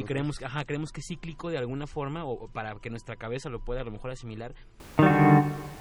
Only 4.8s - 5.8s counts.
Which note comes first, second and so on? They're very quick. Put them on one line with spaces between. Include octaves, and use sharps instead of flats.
D#3 G3 F#4 D3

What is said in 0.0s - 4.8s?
Y, creemos, que- ajá, creemos que es cíclico de alguna forma, o, o para que nuestra cabeza lo pueda a lo mejor asimilar,